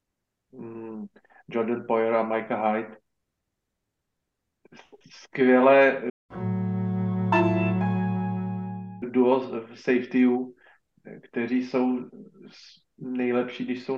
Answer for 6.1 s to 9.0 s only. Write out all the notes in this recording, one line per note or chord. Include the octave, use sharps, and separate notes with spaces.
A2 F#3
E4 F4 A5
G#5